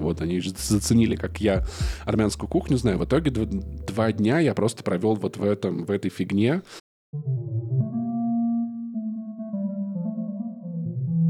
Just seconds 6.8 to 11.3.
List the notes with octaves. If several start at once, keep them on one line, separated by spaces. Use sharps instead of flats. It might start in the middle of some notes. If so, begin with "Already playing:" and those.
D3
C3
A#2
A2
A#2
C3
A3
A#3
A3
A3
A3
G3
G3
F3
A3
A3
G3
A#3
F3
E3
A#2
C3
E3